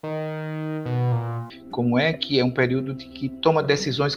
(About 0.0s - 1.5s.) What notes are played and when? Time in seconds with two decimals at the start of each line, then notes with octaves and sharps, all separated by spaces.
0.03 D#3
0.85 B2
1.12 A#2